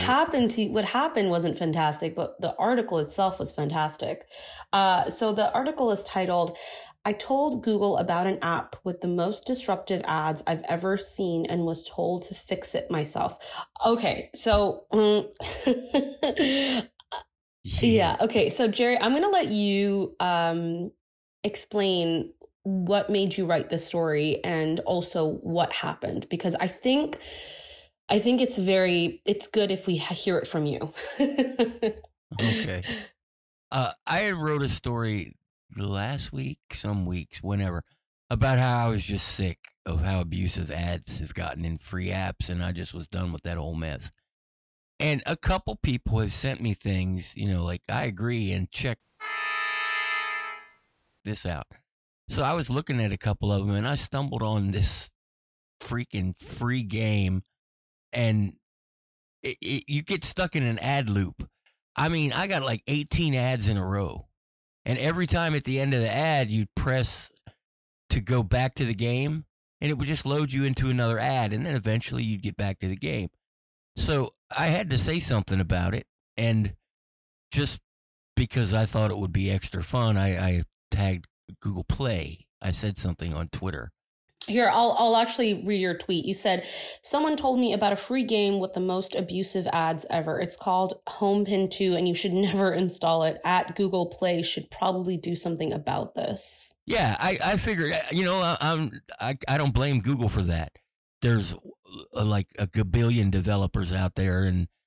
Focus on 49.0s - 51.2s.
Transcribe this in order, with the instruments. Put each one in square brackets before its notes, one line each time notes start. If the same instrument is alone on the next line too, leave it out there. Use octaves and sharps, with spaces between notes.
[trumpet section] A#3 D#4 E4 G#4 A4